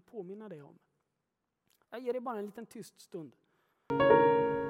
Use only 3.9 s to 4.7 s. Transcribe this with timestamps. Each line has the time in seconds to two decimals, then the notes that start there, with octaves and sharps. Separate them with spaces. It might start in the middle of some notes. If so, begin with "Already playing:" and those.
Already playing: C#3 A#4
4.00 C#5
4.10 A#4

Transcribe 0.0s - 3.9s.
påminna dig om. Jag ger dig bara en liten tyst stund,